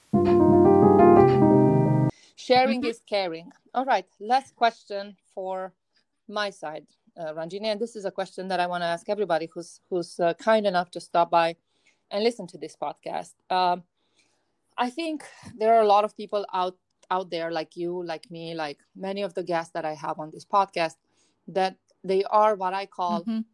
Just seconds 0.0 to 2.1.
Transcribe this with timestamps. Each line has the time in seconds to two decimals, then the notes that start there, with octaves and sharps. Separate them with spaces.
0.13 G2 F4
0.26 F4
0.30 A#3
0.40 D#4
0.48 G2 F4
0.65 F3 G4
0.82 G2 G#4
0.99 A#3 F4
1.16 C3 G4
1.34 G#3
1.42 D#4
1.50 C3
1.67 D#3
1.85 C3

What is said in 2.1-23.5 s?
sharing mm-hmm. is caring. All right last question for my side uh, Ranjini, and this is a question that I want to ask everybody who's who's uh, kind enough to stop by and listen to this podcast. Um, I think there are a lot of people out out there like you, like me, like many of the guests that I have on this podcast that they are what I call mm-hmm.